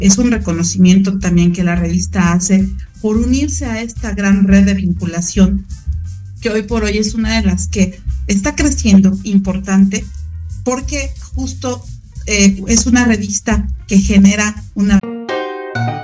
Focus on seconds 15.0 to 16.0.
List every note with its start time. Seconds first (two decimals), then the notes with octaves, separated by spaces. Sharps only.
15.03 A#3
15.29 D#4 F#4 G4 C5
15.75 A#2 F#5
15.88 D3 D#5 G5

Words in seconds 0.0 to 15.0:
es un reconocimiento también que la revista hace por unirse a esta gran red de vinculación que hoy por hoy es una de las que está creciendo importante porque justo eh, es una revista que genera una